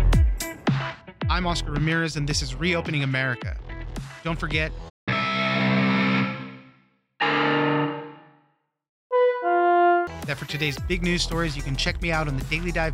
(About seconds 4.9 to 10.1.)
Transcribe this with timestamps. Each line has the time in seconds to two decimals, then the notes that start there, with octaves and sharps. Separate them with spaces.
5.08 C2 E5
7.22 D3 A#4 G#5
9.12 B4
9.44 F4